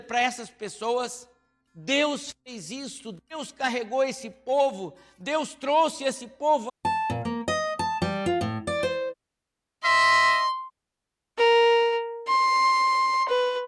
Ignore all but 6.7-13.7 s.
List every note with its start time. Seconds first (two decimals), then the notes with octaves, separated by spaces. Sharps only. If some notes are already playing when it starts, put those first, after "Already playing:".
6.85 A5
7.10 A#2
7.25 A#3
7.48 D#5
7.79 A5
8.02 G3
8.26 F4
8.41 A2
8.67 D5
8.83 C5
9.84 D#5 E5 C6
11.38 A#4
12.28 C6
13.29 B4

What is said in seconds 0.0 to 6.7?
para essas pessoas? Deus fez isso, Deus carregou esse povo, Deus trouxe esse povo